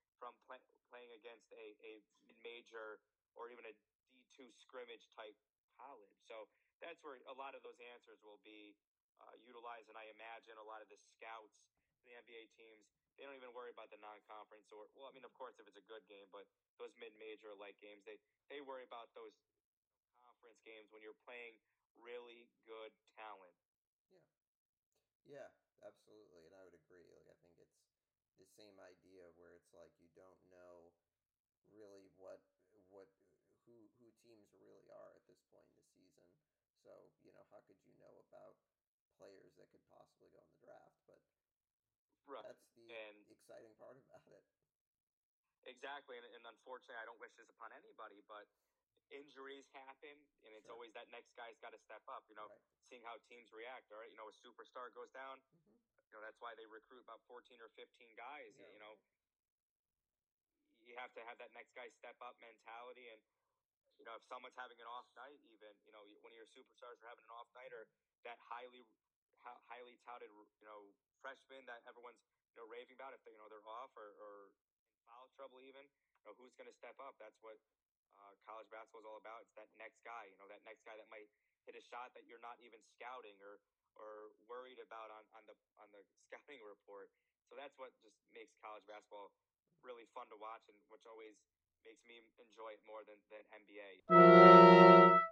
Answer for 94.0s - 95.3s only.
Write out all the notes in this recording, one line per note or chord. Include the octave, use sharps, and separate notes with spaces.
F3 F#3 A#4 E5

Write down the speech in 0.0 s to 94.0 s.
from play, playing against a, a major or even a D two scrimmage type college. So that's where a lot of those answers will be uh, utilized, and I imagine a lot of the scouts, the NBA teams, they don't even worry about the non-conference or well, I mean, of course, if it's a good game, but those mid-major like games, they they worry about those conference games when you're playing really good talent. Yeah, yeah, absolutely, and I would agree. Like, I think it's the same idea where it's like you don't know really what what who who teams really are at this point in the season. So you know, how could you know about players that could possibly go in the draft? But right. that's the and exciting part about it. Exactly, and, and unfortunately, I don't wish this upon anybody, but injuries happen, and it's sure. always that next guy's got to step up. You know, right. seeing how teams react. All right, you know, a superstar goes down. Mm-hmm. You know, that's why they recruit about fourteen or fifteen guys. Yeah, you know, right. you have to have that next guy step up mentality, and you know, if someone's having an off night, even you know, one of your superstars are having an off night, or that highly, highly touted, you know, freshman that everyone's you know raving about, if they you know they're off or, or in foul trouble, even you know, who's going to step up? That's what uh, college basketball is all about. It's that next guy, you know, that next guy that might hit a shot that you're not even scouting or or worried about on, on the on the scouting report. So that's what just makes college basketball really fun to watch and which always makes me enjoy it more than, than NBA.